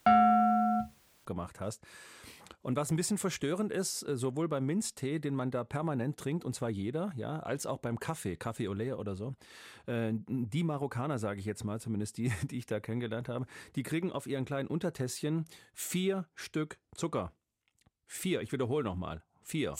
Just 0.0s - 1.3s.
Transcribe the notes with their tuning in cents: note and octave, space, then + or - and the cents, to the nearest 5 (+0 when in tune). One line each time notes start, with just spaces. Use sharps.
A3 -20 F#5 -40 E6 +35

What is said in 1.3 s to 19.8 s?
gemacht hast. Und was ein bisschen verstörend ist, äh, sowohl beim Minztee, den man da permanent trinkt, und zwar jeder, ja, als auch beim Kaffee, Kaffee Olé oder so. Äh, die Marokkaner, sage ich jetzt mal, zumindest die, die ich da kennengelernt habe, die kriegen auf ihren kleinen Untertässchen vier Stück Zucker. Vier, ich wiederhole nochmal. Vier. Das